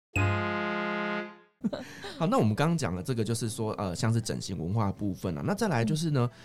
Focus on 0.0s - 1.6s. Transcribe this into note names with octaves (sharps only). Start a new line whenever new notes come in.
G2 F3 G#3 D#7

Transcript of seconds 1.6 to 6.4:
好，那我们刚刚讲的这个就是说，呃，像是整形文化的部分啊。那再来就是呢，